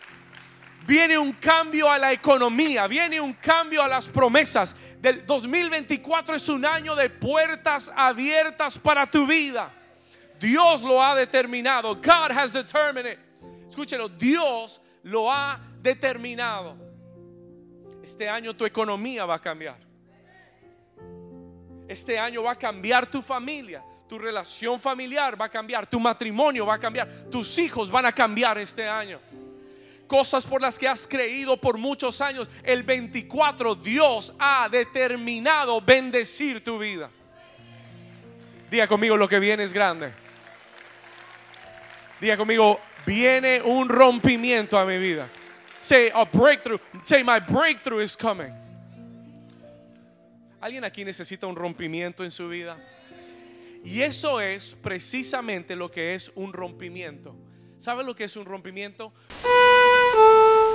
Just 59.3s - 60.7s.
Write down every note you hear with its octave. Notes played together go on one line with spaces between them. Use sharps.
B4
A4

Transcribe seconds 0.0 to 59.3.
viene un cambio a la economía, viene un cambio a las promesas. Del 2024 es un año de puertas abiertas para tu vida. Dios lo ha determinado. God has determined it. Escúchelo, Dios lo ha determinado. Este año tu economía va a cambiar. Este año va a cambiar tu familia, tu relación familiar va a cambiar, tu matrimonio va a cambiar, tus hijos van a cambiar este año cosas por las que has creído por muchos años. El 24 Dios ha determinado bendecir tu vida. Diga conmigo lo que viene es grande. Diga conmigo, viene un rompimiento a mi vida. Say a breakthrough. Say my breakthrough is coming. ¿Alguien aquí necesita un rompimiento en su vida? Y eso es precisamente lo que es un rompimiento. ¿Sabe lo que es un rompimiento?